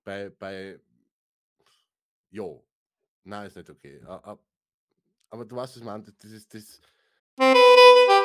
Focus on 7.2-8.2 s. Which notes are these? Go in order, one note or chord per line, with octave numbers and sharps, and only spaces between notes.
C4
B4
B4
B4
G4